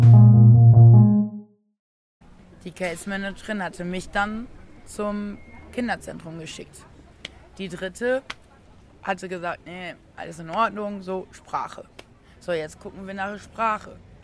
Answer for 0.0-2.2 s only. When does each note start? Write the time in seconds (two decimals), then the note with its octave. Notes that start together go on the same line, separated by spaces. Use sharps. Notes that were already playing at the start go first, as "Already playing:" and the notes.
Already playing: A#2
0.13 G#3
0.34 A#2
0.54 A#2
0.73 A#2
0.93 G#3